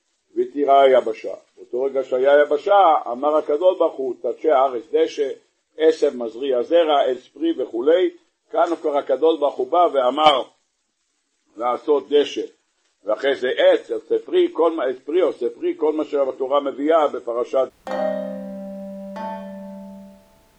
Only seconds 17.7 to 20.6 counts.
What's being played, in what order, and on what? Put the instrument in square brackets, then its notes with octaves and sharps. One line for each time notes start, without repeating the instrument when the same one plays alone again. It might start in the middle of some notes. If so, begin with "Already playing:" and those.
[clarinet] G3 [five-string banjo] C4 D#5
[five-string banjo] A3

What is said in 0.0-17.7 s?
ותיראה היבשה. באותו רגע שהיה יבשה, אמר הקדוש ברוך הוא, תדשי הארץ דשא, עשב מזריע זרע, עץ פרי וכולי, כאן כבר הקדוש ברוך הוא בא ואמר לעשות דשא, ואחרי זה עץ, עושה פרי, כל, עץ פרי עושה פרי, כל מה שהתורה מביאה בפרשת